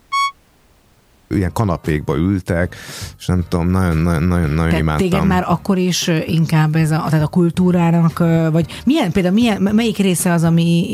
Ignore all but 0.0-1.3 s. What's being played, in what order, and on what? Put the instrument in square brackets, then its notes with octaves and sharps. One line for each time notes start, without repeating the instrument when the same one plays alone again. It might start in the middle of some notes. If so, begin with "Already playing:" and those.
[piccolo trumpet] C#6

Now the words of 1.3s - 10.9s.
Ilyen kanapékba ültek, és nem tudom, nagyon, nagyon, nagyon, nagyon imádtam. téged már akkor is inkább ez a, tehát a kultúrának, vagy milyen, például milyen, melyik része az, ami...